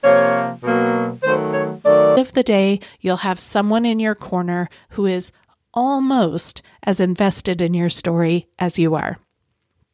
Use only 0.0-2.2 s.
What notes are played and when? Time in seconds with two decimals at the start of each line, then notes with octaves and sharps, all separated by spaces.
0.03 C3 F3 A#3 C#5
0.63 B2 F#3 A#3
1.23 D#3 F#3 A3 C5
1.54 C#5
1.84 D#3 F#3 A3 D5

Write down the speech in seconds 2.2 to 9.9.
of the day, you'll have someone in your corner who is almost as invested in your story as you are.